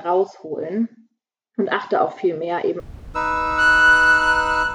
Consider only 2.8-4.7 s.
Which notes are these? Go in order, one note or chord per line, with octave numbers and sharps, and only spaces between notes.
D#4 B4 E6
F#6